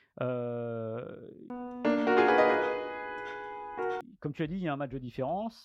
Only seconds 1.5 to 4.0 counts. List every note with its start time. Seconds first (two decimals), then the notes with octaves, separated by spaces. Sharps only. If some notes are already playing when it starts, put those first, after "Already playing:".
Already playing: B3
1.85 A#3 D4
2.07 F#4 A#4
2.17 F4 G#4
2.28 G#4 B4
2.38 B4 D#5
2.49 G#4 B4
3.77 F#4 A#4